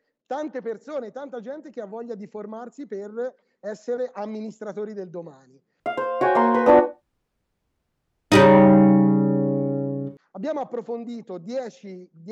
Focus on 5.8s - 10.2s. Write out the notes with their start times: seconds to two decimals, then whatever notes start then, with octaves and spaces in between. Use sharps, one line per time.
5.86 F5
5.97 C5
6.21 F#4 C#5 G5 G#5
6.35 A#3 C6
6.54 B4
6.66 B3 D4 F4 F#4
8.32 C#3 G3 D#4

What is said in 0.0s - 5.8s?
tante persone, tanta gente che ha voglia di formarsi per essere amministratori del domani.